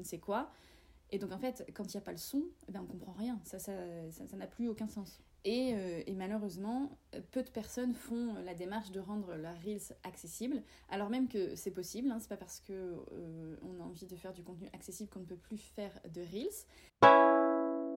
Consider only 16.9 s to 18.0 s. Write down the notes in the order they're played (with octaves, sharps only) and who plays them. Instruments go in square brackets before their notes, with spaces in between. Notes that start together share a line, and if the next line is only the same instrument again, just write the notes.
[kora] C#4 E4 B4 E5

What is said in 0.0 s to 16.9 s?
ne sais quoi. Et donc en fait, quand il n'y a pas le son, eh ben, on comprend rien, ça n'a ça, ça, n'a plus aucun sens. Et, euh, et, malheureusement, peu de personnes font la démarche de rendre la Reels accessible, alors même que c'est possible, hein, c'est pas parce qu'on euh, on a envie de faire du contenu accessible qu'on ne peut plus faire de Reels.